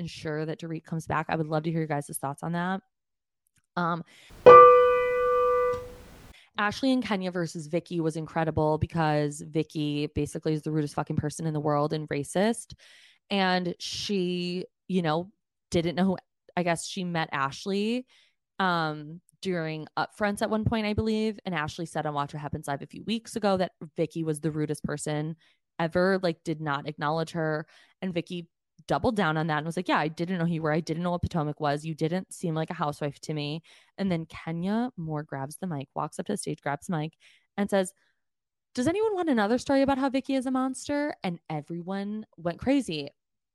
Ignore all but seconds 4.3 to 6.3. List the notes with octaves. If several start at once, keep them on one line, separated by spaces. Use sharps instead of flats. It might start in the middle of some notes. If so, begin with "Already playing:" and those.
B4 D6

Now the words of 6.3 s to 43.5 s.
Ashley and Kenya versus Vicki was incredible because Vicki basically is the rudest fucking person in the world and racist. And she, you know, didn't know who, I guess she met Ashley um during upfronts at one point, I believe. And Ashley said on Watch What Happens Live a few weeks ago that Vicki was the rudest person ever, like did not acknowledge her. And Vicki doubled down on that and was like, Yeah, I didn't know who you were. I didn't know what Potomac was. You didn't seem like a housewife to me. And then Kenya Moore grabs the mic, walks up to the stage, grabs the mic, and says, Does anyone want another story about how Vicki is a monster? And everyone went crazy.